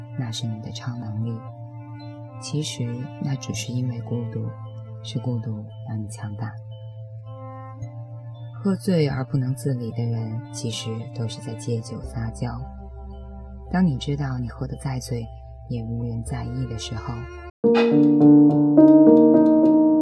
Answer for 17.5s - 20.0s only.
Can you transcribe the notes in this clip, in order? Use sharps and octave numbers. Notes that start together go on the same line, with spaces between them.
A#3
D3
D3
D3
D#4
A#3
D#4
D#4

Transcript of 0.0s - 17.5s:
那是你的超能力，其实那只是因为孤独，是孤独让你强大。喝醉而不能自理的人，其实都是在借酒撒娇。当你知道你喝得再醉也无人在意的时候，